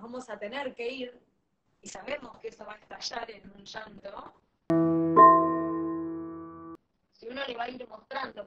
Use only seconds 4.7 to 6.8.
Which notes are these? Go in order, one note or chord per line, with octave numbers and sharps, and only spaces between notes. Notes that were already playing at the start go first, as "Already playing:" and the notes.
Already playing: E3 E5
F#4 A4 E5